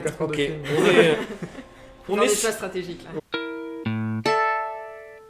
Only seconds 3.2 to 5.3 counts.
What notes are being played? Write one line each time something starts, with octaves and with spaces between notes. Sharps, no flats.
E4 A#4
A2
A4 D5 E5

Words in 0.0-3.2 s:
4 heures ok. de film. On est, on est sur- pas stratégique là.